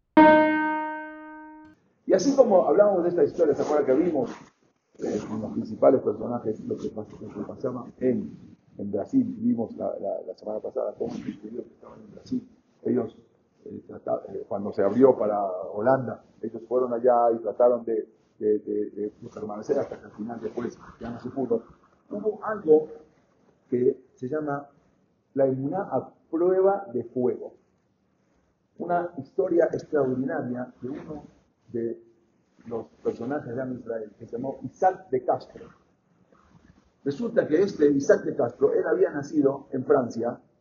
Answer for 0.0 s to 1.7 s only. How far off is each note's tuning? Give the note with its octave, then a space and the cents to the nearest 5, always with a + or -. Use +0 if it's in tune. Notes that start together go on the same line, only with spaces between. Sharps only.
D#4 -15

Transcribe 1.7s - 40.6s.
Y así como hablamos de esta historia, ¿se acuerdan que vimos eh, los principales personajes, lo que, pasaba en, Brasil? Vimos la, la, semana pasada cómo que estaban en Brasil. Ellos, eh, eh, cuando se abrió para Holanda, ellos fueron allá y trataron de permanecer hasta que al final después ya no se pudo. Hubo algo que se llama La inmunidad a prueba de fuego. Una historia extraordinaria de uno de los personajes de Israel, que se llamó Isaac de Castro. Resulta que este Isaac de Castro, él había nacido en Francia